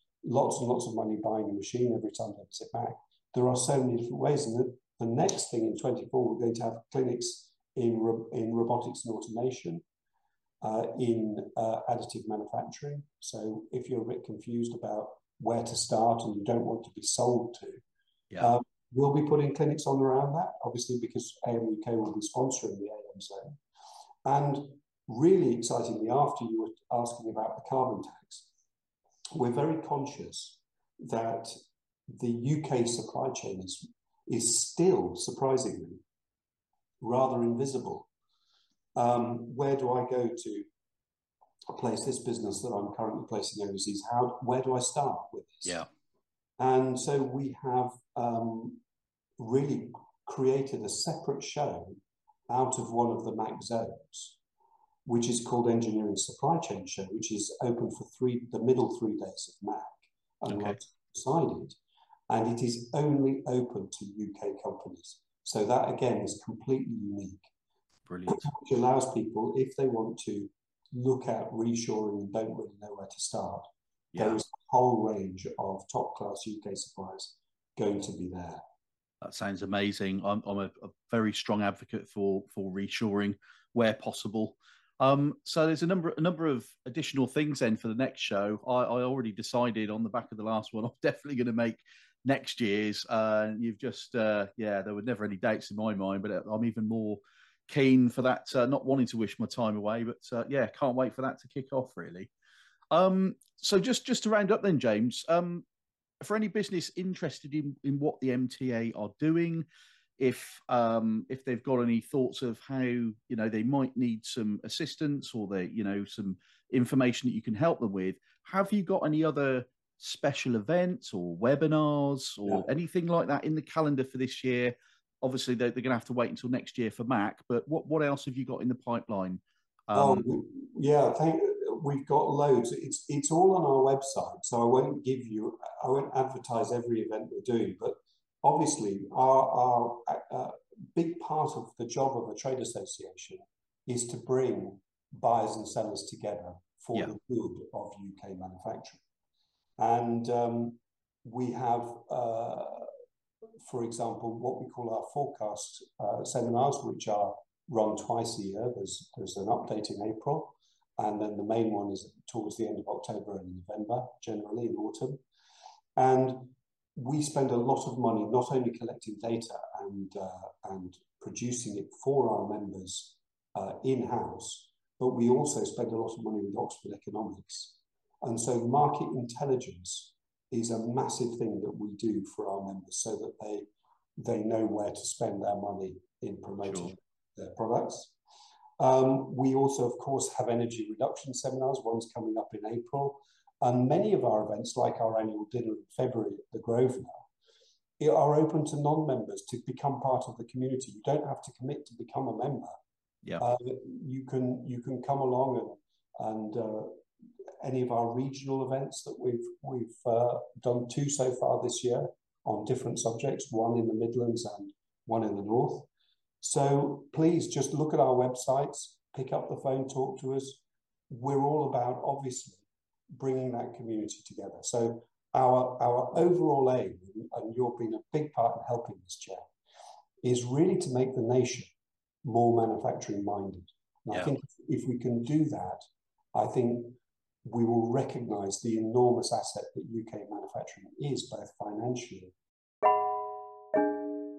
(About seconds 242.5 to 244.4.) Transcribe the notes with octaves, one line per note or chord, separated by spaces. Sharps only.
G#4 D#5 F#5 B5
D4 G#4 D#5